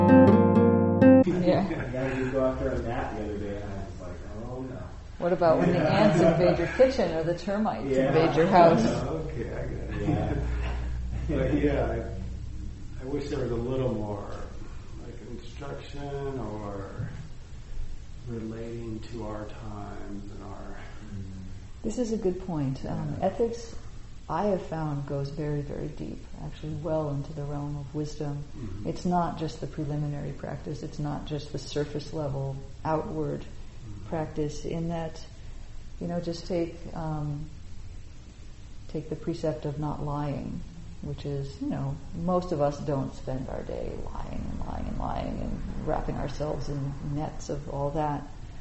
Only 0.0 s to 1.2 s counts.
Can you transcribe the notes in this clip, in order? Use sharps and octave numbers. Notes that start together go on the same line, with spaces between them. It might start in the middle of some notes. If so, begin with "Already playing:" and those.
Already playing: G2 F3
C4
G3
A#3
A#3
C4